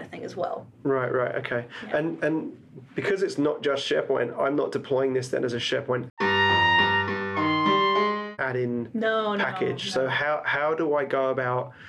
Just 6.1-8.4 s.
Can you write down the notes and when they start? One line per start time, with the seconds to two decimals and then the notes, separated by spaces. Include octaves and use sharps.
6.20 G2 A#5
6.50 F2
6.78 G2
7.08 G2
7.37 D#3 C6
7.66 G3
7.95 G#3